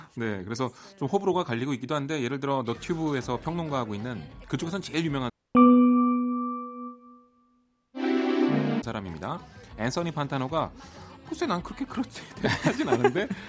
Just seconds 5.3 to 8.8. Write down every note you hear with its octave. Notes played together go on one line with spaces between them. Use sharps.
B3 D6
C4 D4 E4 F#4 G4
D3 G#3 A#3